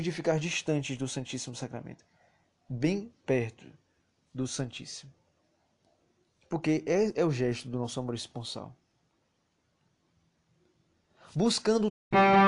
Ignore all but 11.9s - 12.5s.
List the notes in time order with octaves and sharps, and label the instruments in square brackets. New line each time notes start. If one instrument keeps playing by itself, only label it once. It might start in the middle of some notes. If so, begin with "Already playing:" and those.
[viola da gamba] G3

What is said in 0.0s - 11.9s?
de ficar distantes do Santíssimo Sacramento, bem perto do Santíssimo, porque é, é o gesto do nosso amor esponsal. Buscando